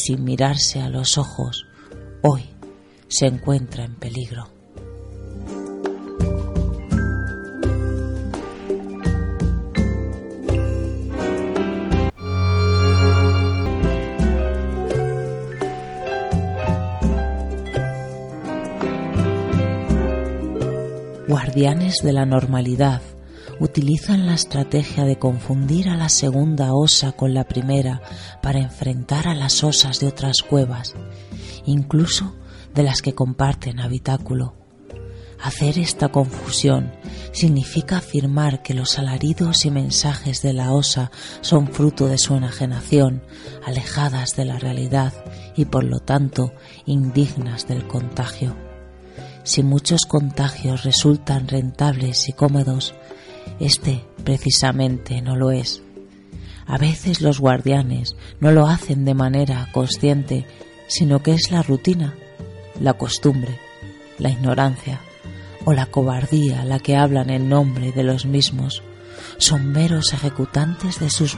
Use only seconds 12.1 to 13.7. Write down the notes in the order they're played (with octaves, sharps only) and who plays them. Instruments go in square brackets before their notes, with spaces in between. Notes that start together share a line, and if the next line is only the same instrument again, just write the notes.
[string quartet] F#2 C#3 D6 F6